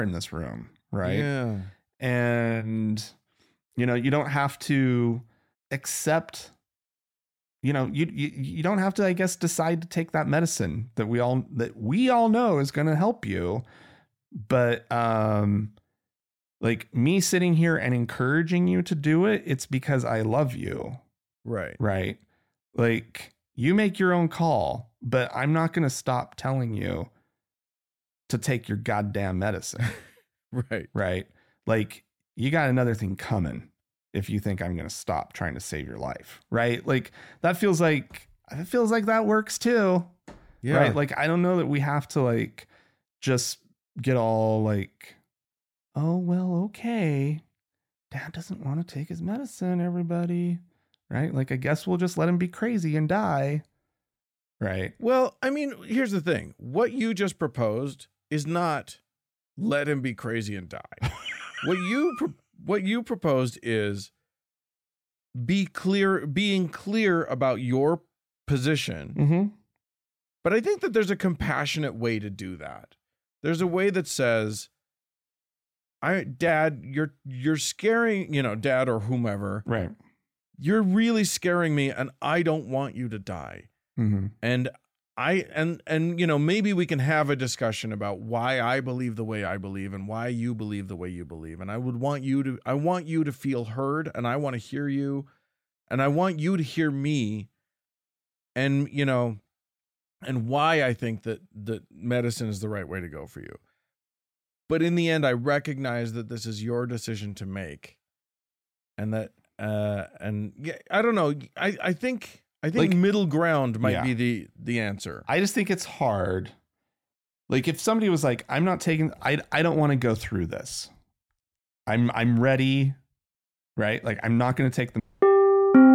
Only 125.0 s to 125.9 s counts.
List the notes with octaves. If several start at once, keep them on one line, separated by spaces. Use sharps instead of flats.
G4
C4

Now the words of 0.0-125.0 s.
in this room, right? Yeah. and you know you don't have to accept you know you, you you don't have to i guess decide to take that medicine that we all that we all know is going to help you but um like me sitting here and encouraging you to do it it's because i love you Right. right like you make your own call but i'm not going to stop telling you to take your goddamn medicine Right. right? Like you got another thing coming if you think I'm going to stop trying to save your life, right? Like that feels like it feels like that works too, Yeah. right? Like I don't know that we have to like just get all like oh well, okay. Dad doesn't want to take his medicine, everybody. Right? Like I guess we'll just let him be crazy and die. Right? Well, I mean, here's the thing. What you just proposed is not let him be crazy and die. what you pro- what you proposed is be clear being clear about your position. Mm-hmm. But I think that there's a compassionate way to do that. There's a way that says I dad, you're you're scaring, you know, dad or whomever. Right. You're really scaring me and I don't want you to die. Mm-hmm. And I and and you know, maybe we can have a discussion about why I believe the way I believe and why you believe the way you believe. And I would want you to I want you to feel heard and I want to hear you and I want you to hear me and you know and why I think that that medicine is the right way to go for you. But in the end, I recognize that this is your decision to make, and that uh, and yeah, I don't know. I I think I think Like- middle ground might Yeah. be the the answer. I just think it's hard. Like if somebody was like, "I'm not taking. I I don't want to go through this. I'm I'm ready." Right. Like I'm not going to take the